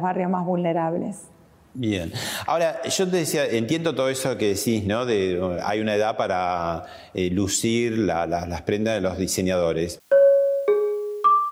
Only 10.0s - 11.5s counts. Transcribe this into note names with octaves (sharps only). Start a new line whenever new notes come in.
C#5
G#4
D6